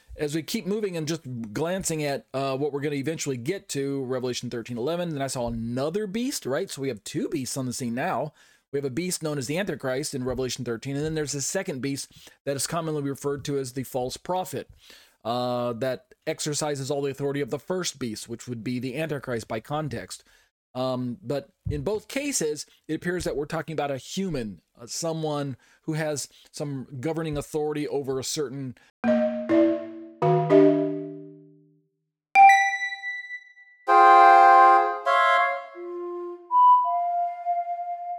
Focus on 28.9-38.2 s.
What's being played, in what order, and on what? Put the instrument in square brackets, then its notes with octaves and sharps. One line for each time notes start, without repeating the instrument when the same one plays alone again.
[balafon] A#3 D#5
E4 D5 E5
D#3 F#4 F5
D4 G4 D#5 E5
[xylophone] G5
[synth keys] B6
[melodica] F4 G#4 C5 G5
C#5 E5 F5 C6
[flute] F4
B5
F5